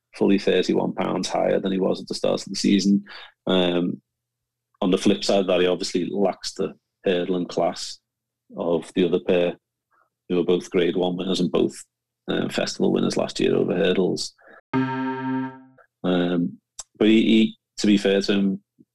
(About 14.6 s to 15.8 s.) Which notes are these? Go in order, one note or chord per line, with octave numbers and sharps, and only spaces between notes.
C3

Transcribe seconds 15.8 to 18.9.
Um, but he, he, to be fair to him,